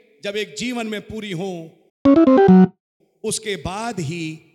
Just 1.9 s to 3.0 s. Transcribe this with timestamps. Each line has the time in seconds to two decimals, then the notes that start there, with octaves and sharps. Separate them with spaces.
2.05 C#4
2.16 E4
2.27 C4
2.38 G4
2.48 F#3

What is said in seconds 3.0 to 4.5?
उसके बाद ही